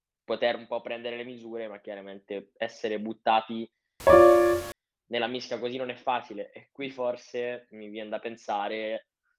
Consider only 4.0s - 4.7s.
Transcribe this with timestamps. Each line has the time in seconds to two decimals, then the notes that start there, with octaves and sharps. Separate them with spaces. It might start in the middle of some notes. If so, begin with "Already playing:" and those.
4.07 C#5
4.10 D5
4.13 F4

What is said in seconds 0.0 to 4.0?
poter un po' prendere le misure, ma chiaramente essere buttati